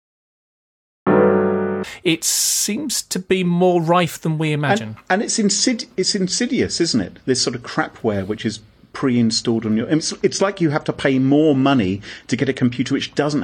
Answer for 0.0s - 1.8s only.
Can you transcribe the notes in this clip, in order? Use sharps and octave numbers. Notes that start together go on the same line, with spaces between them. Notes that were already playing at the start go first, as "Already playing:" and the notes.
G2 D#3 F#3 A3 B4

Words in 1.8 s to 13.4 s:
It seems to be more rife than we imagine. And, and it's insid- it's insidious, isn't it? This sort of crapware which is pre-installed on your. It's, it's like you have to pay more money to get a computer which doesn't